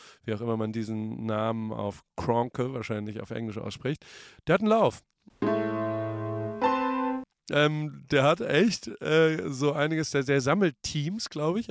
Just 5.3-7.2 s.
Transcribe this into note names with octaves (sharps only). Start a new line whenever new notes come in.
A2 G#3 A3
C4 B4 A5 C6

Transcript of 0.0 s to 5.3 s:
wie auch immer man diesen Namen auf Kronke wahrscheinlich auf Englisch ausspricht, der hat einen Lauf.